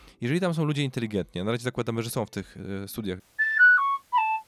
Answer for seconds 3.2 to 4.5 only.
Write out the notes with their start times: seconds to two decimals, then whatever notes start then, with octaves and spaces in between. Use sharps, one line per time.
3.39 A6
3.58 F#6
3.77 C#6
4.12 B5
4.17 A5